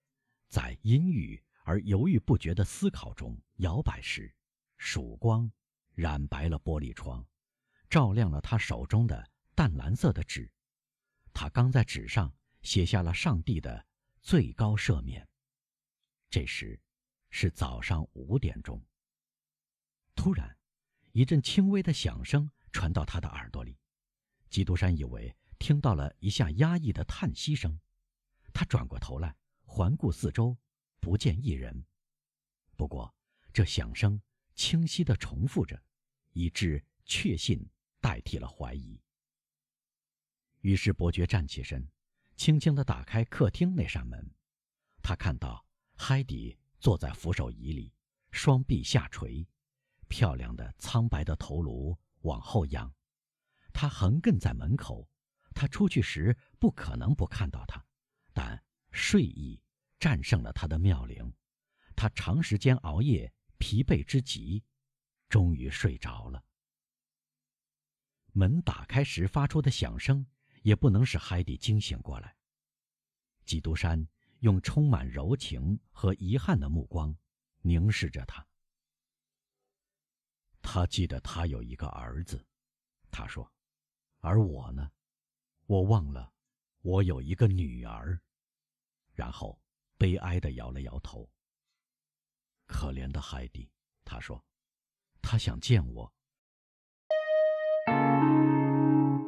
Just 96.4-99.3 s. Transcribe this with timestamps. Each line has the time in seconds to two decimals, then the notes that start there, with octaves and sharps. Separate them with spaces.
97.10 D#5
97.87 C#3 A#3 F4 A4
98.22 D#4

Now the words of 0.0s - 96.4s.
在阴郁而犹豫不决的思考中摇摆时，曙光。染白了玻璃窗，照亮了他手中的淡蓝色的纸。他刚在纸上写下了上帝的最高赦免。这时，是早上五点钟。突然，一阵轻微的响声传到他的耳朵里。基督山以为听到了一下压抑的叹息声。他转过头来，环顾四周，不见一人。不过，这响声清晰地重复着。以致确信代替了怀疑。于是伯爵站起身，轻轻地打开客厅那扇门。他看到海迪坐在扶手椅里，双臂下垂，漂亮的苍白的头颅往后仰。他横亘在门口。他出去时不可能不看到他，但睡意战胜了他的妙龄。他长时间熬夜，疲惫之极。终于睡着了。门打开时发出的响声也不能使海蒂惊醒过来。基督山用充满柔情和遗憾的目光凝视着他。他记得他有一个儿子，他说，而我呢，我忘了我有一个女儿。然后悲哀的摇了摇头。可怜的海蒂，他说。他想见我，